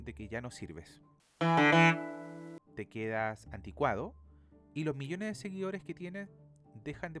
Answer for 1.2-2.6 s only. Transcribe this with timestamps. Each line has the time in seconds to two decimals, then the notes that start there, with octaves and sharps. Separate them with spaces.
1.41 E3
1.57 D3
1.72 E3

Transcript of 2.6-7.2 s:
te quedas anticuado y los millones de seguidores que tienes dejan de